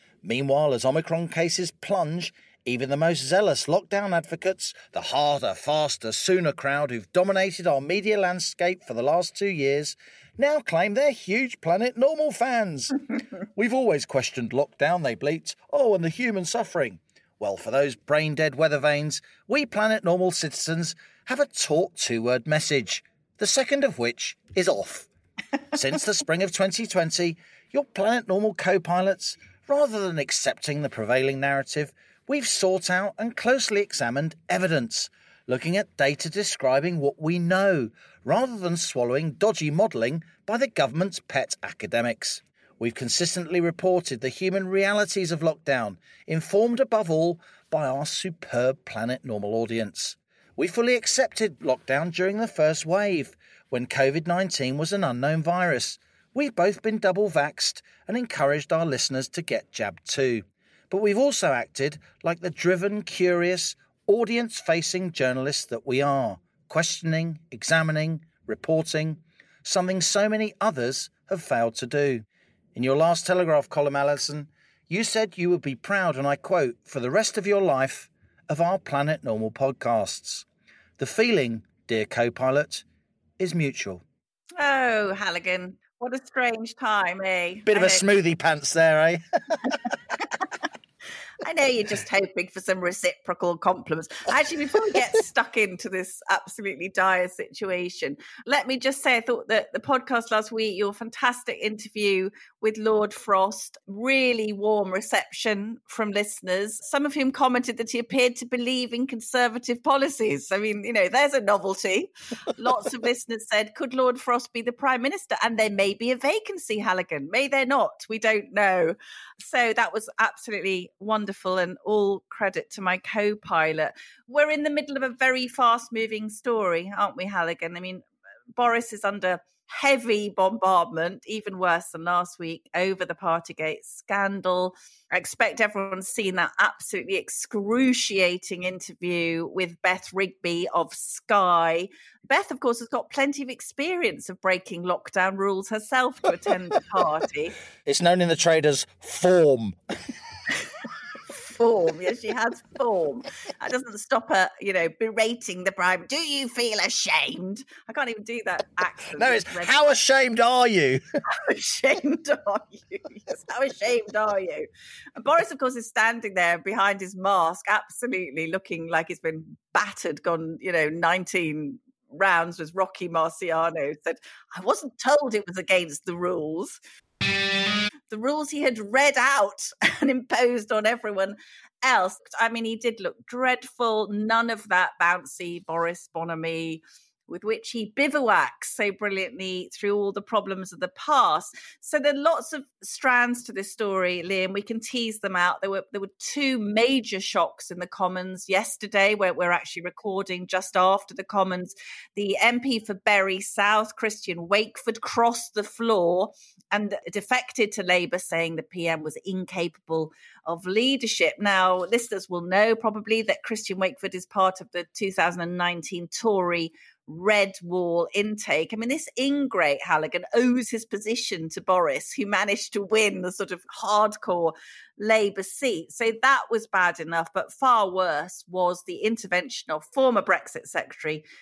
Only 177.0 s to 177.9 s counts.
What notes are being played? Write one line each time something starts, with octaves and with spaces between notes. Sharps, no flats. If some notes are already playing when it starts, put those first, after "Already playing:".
G3
G#3